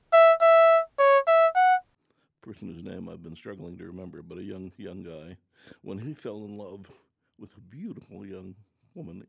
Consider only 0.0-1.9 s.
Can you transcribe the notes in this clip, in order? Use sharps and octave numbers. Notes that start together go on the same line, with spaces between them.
E5
E5
C#5
E5
F#5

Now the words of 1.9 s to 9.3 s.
a person whose name I've been struggling to remember, but a young young guy, when he fell in love with a beautiful young woman